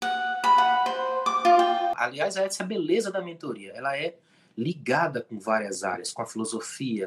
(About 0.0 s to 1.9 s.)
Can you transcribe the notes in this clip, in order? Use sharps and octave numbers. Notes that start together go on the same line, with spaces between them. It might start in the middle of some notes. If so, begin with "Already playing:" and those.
F#5
B5
F#5
C5
D6
F4
G5